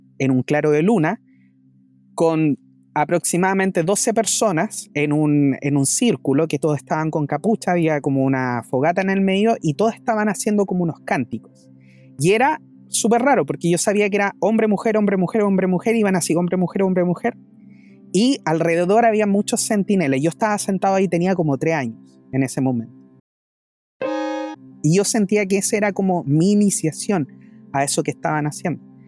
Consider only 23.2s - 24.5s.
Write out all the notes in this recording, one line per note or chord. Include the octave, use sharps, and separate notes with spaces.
D#4 C5 C#5 G#5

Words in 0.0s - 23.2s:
en un claro de luna, con aproximadamente 12 personas en un, en un círculo, que todos estaban con capucha, había como una fogata en el medio y todos estaban haciendo como unos cánticos. Y era súper raro porque yo sabía que era hombre, mujer, hombre, mujer, hombre, mujer, iban así hombre, mujer, hombre, mujer. Y alrededor había muchos centinelas. Yo estaba sentado ahí, tenía como tres años en ese momento.